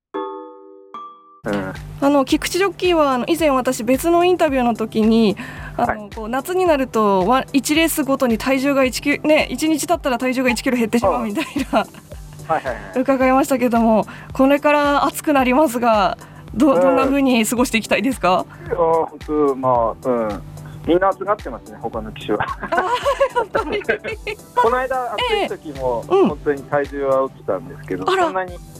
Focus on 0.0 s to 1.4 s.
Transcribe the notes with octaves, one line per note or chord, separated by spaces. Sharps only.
D#4 G4 B4 D#6
D6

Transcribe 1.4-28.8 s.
あの菊池ジョッキーはあの以前私別のインタビューの時に あの、こう夏になるとわ1レースごとに体重が1キロね1日経ったら体重が1キロ減ってしまうみたいなはい はいはい。伺いましたけどもこれから暑くなりますがどどんな風に過ごしていきたいですか？いや本当、まあ、うん。みんな集まってますね、他の機種は。この間、暑い時も、うん本当に体重は落ちたんですけど、あらそんなに